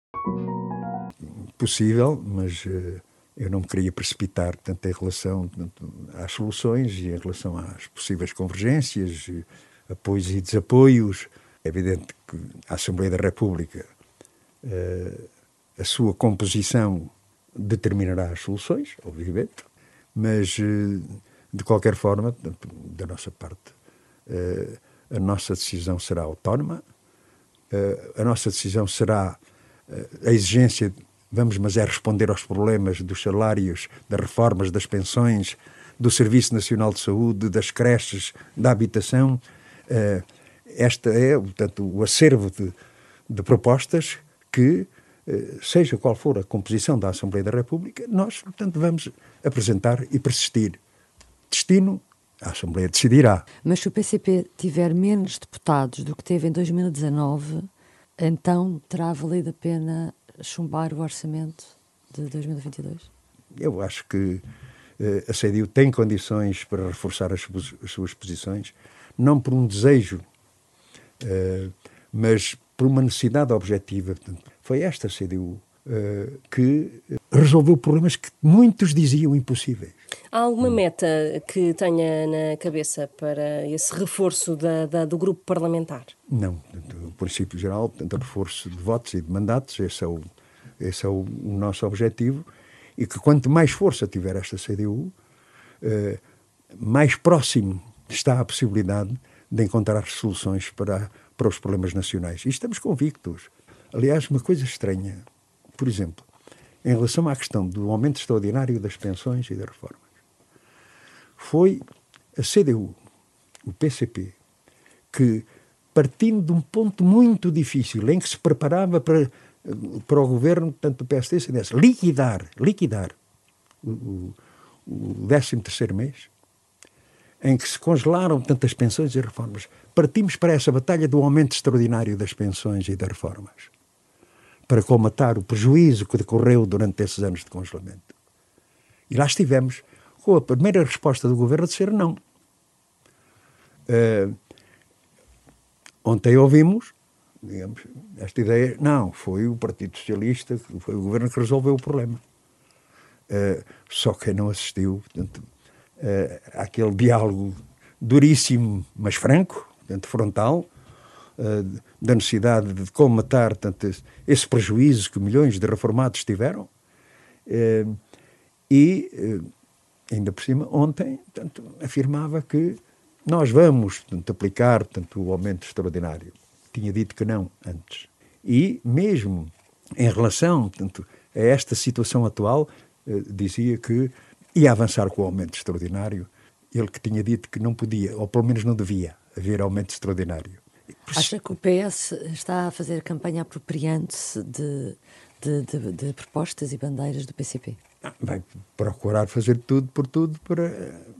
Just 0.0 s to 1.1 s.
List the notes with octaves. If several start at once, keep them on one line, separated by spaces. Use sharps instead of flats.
C#6
B2 F#3 A#3 B5
A#5
G#5
F5
F#5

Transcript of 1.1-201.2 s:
possível, mas uh, eu não me queria precipitar tanto em relação tanto às soluções e em relação às possíveis convergências, apoios e desapoios. É evidente que a Assembleia da República, uh, a sua composição determinará as soluções, obviamente, mas uh, de qualquer forma, da nossa parte, a nossa decisão será autónoma, a nossa decisão será a exigência, vamos, mas é responder aos problemas dos salários, das reformas, das pensões, do Serviço Nacional de Saúde, das creches, da habitação. Esta é, portanto, o acervo de, de propostas que, seja qual for a composição da Assembleia da República, nós, portanto, vamos apresentar e persistir. Destino a Assembleia decidirá. Mas se o PCP tiver menos deputados do que teve em 2019, então terá valido a pena chumbar o orçamento de 2022? Eu acho que uh, a CDU tem condições para reforçar as, as suas posições, não por um desejo, uh, mas por uma necessidade objetiva. Foi esta a CDU uh, que resolveu problemas que muitos diziam impossíveis. Há alguma meta que tenha na cabeça para esse reforço da, da, do grupo parlamentar? Não. O princípio geral, portanto, reforço de votos e de mandatos, esse é, o, esse é o, o nosso objetivo, e que quanto mais força tiver esta CDU, eh, mais próximo está a possibilidade de encontrar soluções para, para os problemas nacionais. E estamos convictos. Aliás, uma coisa estranha, por exemplo, em relação à questão do aumento extraordinário das pensões e das reformas. Foi a CDU, o PCP, que, partindo de um ponto muito difícil, em que se preparava para, para o governo, tanto do PSD e CDS, liquidar, liquidar o, o 13 terceiro mês, em que se congelaram tantas pensões e reformas, partimos para essa batalha do aumento extraordinário das pensões e das reformas para colmatar o prejuízo que decorreu durante esses anos de congelamento. E lá estivemos com a primeira resposta do governo de ser não. Uh, ontem ouvimos, digamos, esta ideia, não, foi o Partido Socialista, foi o governo que resolveu o problema. Uh, só quem não assistiu, portanto, uh, àquele diálogo duríssimo, mas franco, portanto, frontal, uh, da necessidade de colmatar tanto esse prejuízo que milhões de reformados tiveram. Uh, e, ainda por cima, ontem, tanto, afirmava que nós vamos tanto, aplicar tanto, o aumento extraordinário. Tinha dito que não antes. E, mesmo em relação tanto, a esta situação atual, dizia que ia avançar com o aumento extraordinário. Ele que tinha dito que não podia, ou pelo menos não devia, haver aumento extraordinário. Acha que o PS está a fazer campanha apropriante-se de, de, de, de, propostas e bandeiras do PCP? Vai procurar fazer tudo por tudo para